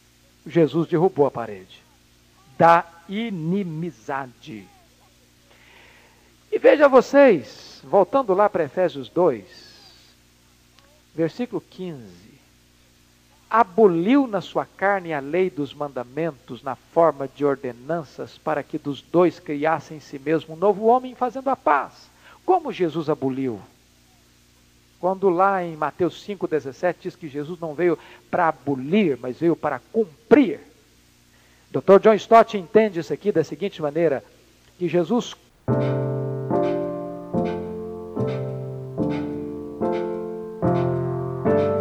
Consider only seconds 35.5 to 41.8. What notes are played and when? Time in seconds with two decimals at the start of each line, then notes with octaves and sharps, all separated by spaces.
35.68 C3 A3 D4
36.50 F3 D4 G4
37.34 F2 F3 A3
38.16 C3 G3 C4 A4
38.98 F2 D3 A3
39.81 F3 A3 F4 C5
40.62 F2 C3 F3
41.45 G2 D3 A3 D4 A4